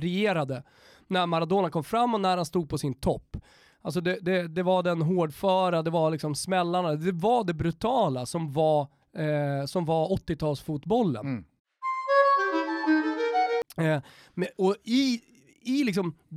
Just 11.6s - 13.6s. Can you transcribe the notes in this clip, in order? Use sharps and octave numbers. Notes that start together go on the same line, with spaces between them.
C6
C#5
C#6
G4
E4
A5
D#4
A4
A#4
F#5
A#4